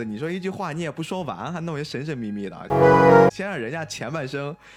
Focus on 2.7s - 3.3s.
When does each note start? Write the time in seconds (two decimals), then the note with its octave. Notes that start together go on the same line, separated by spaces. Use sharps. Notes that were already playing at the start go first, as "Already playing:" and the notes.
Already playing: F#2 C#3 E3
2.81 B4
3.07 A#4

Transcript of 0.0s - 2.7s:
你说一句话你也不说完，还弄些神神秘秘的。